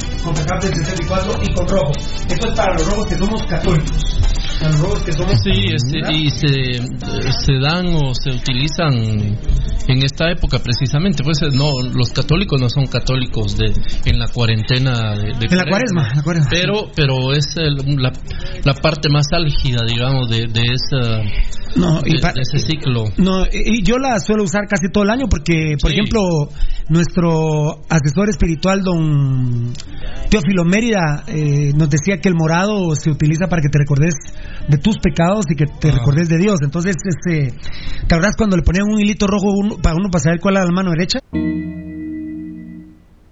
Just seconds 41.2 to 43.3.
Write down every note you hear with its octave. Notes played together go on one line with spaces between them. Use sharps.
E2 F3 A#3 D#4 B6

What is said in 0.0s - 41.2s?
CONCACAF del 64 y con rojo. Esto es para los rojos que somos católicos. Para los rojos que somos Sí, este, y se, se dan o se utilizan en esta época precisamente. Pues no, los católicos no son católicos de en la cuarentena de, de En la cuaresma, la cuaresma. Pero, pero es el- la, la parte más álgida, digamos, de, de esa No, de, ese ciclo. No, y yo la suelo usar casi todo el año porque, por Sí. ejemplo, nuestro asesor espiritual, don Teófilo Mérida, eh, nos decía que el morado se utiliza para que te recordes de tus pecados y que te recordes de Dios. Entonces, este, ¿te acuerdas cuando le ponían un hilito rojo uno- para uno para saber cuál era la mano derecha?